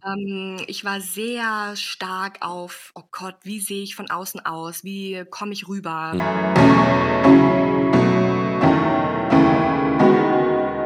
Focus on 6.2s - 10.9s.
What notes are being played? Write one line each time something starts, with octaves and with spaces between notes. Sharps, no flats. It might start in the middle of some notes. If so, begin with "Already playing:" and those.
Already playing: F#2 E3 A3
E2 B2 A3 C#4
C#3 F#3 C#4 E4
B2 F#3 A3
E2 D#3 A3 C#4 E4
D#2 C#3 E3 A3 E4
D#3 G#3 B3 F#4